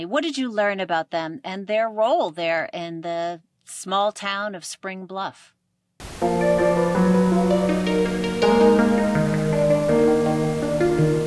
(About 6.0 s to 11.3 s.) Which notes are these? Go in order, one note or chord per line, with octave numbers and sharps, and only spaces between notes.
F3 A#3
D5
F3 D5
B4
F#3 B4
B4
F4
D5
D#4
A#4
A#3
A#4
G#3 A#4
A#3
G#3 D#4
A#3
D#4
D#3
D#3
D4
D4
D#3 A#3
D#3
D#3
D#3
D4
F4
D#3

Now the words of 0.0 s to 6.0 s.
What did you learn about them and their role there in the small town of Spring Bluff?